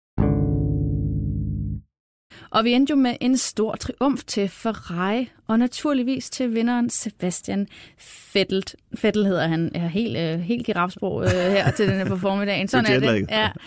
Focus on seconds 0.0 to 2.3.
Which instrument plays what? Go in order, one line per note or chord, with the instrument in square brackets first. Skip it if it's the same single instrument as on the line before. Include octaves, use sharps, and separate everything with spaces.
[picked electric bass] G#1 C#2 D3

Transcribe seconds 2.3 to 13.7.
Og vi endte jo med en stor triumf til Ferrari, og naturligvis til vinderen Sebastian Vettel. Vettel hedder han. Ja, helt, øh, helt girafsprog øh, her til den her på formiddagen. Sådan Det er er det.